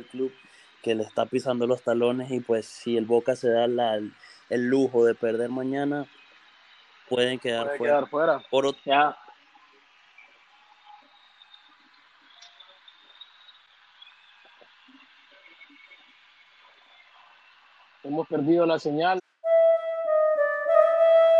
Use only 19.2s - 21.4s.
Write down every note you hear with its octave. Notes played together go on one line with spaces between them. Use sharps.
E5
E5
D#5
D5
E5
D#5
E5
E5